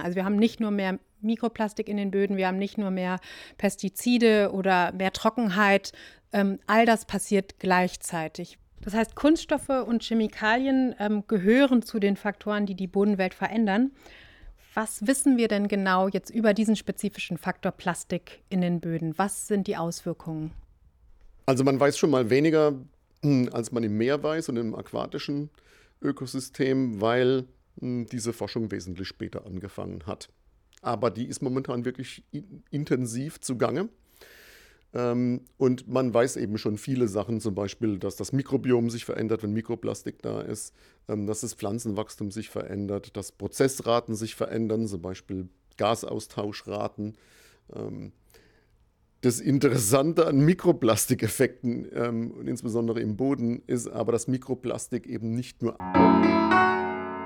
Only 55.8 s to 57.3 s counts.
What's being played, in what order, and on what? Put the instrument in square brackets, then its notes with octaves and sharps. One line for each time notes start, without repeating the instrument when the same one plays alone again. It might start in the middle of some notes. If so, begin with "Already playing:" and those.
Already playing: [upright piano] F#2
[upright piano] F#2 F#3 A3 [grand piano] E4
[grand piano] E4
F#4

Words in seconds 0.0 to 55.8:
Also wir haben nicht nur mehr Mikroplastik in den Böden, wir haben nicht nur mehr Pestizide oder mehr Trockenheit. Ähm, all das passiert gleichzeitig. Das heißt, Kunststoffe und Chemikalien ähm, gehören zu den Faktoren, die die Bodenwelt verändern. Was wissen wir denn genau jetzt über diesen spezifischen Faktor Plastik in den Böden? Was sind die Auswirkungen? Also man weiß schon mal weniger, hm, als man im Meer weiß und im aquatischen Ökosystem, weil hm, diese Forschung wesentlich später angefangen hat. Aber die ist momentan wirklich intensiv zugange. Ähm, und man weiß eben schon viele Sachen, zum Beispiel, dass das Mikrobiom sich verändert, wenn Mikroplastik da ist, ähm, dass das Pflanzenwachstum sich verändert, dass Prozessraten sich verändern, zum Beispiel Gasaustauschraten. Ähm, das Interessante an Mikroplastikeffekten und insbesondere im Boden ist aber, dass Mikroplastik eben nicht nur